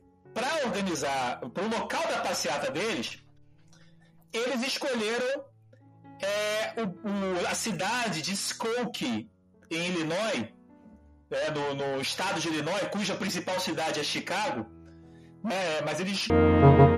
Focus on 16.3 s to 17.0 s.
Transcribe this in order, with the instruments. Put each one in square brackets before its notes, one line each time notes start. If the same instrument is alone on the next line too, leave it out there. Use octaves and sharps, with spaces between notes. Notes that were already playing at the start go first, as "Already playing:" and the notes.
Already playing: [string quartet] F2 D#3 A#3 D#4
[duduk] C#3
C#3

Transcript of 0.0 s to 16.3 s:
para organizar, para o local da passeata deles, eles escolheram é, o, o, a cidade de Skokie, em Illinois, é, no, no, estado de Illinois, cuja principal cidade é Chicago. É, mas eles.